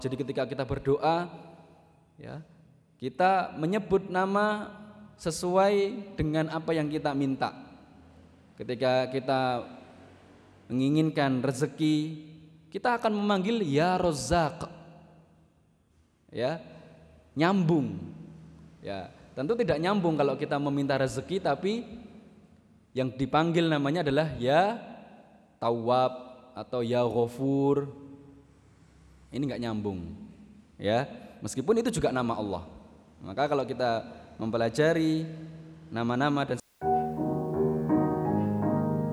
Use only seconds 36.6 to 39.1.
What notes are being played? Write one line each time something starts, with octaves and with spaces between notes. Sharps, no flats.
D#2 F#5
D#3 F#3 D#4
D#2
D#3 F#3 D#4
G#2 G#5
D#3 A#3 D#4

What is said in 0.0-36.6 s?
Jadi ketika kita berdoa, ya kita menyebut nama sesuai dengan apa yang kita minta. Ketika kita menginginkan rezeki, kita akan memanggil ya Rozak. Ya, nyambung. Ya, tentu tidak nyambung kalau kita meminta rezeki tapi yang dipanggil namanya adalah ya Tawab atau ya Ghafur. Ini nggak nyambung. Ya, meskipun itu juga nama Allah. Maka kalau kita mempelajari nama-nama dan